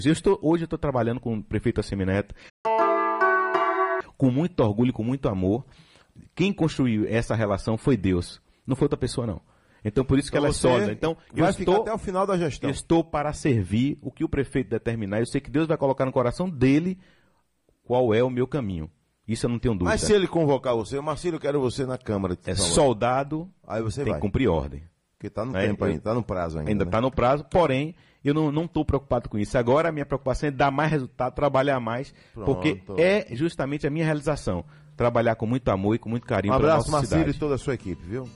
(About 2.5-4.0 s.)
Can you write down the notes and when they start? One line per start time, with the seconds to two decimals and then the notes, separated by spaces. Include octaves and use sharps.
2.65 A3
2.78 E4 G4
3.21 F#4
3.54 E4 F#4 A#5